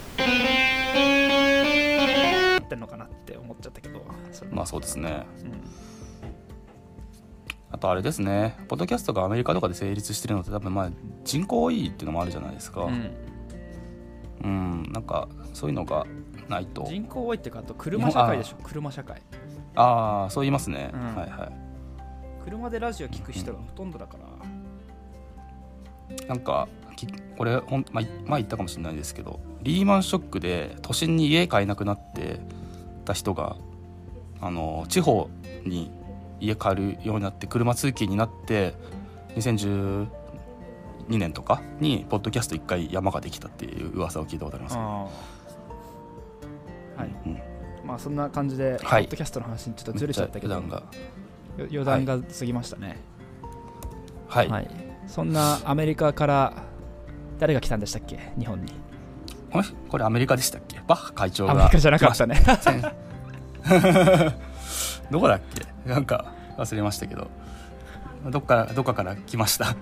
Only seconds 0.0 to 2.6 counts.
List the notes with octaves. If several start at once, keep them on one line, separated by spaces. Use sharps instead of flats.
C4
B3
B3
C4
C#4
C#4
D4
C#4
C4
C#4
F4
F#4